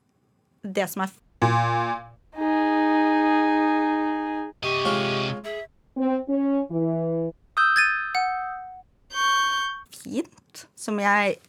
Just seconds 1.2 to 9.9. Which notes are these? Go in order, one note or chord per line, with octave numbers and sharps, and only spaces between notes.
A#2
D#4 G#4
C3 G4 D#5 C#6
G#3 F4 C#5
G#4 E5
C4
C#4
E3
D#6 E6 G6
G#6 A6 D#7
F#5
C#6 G6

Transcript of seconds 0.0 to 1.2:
det som er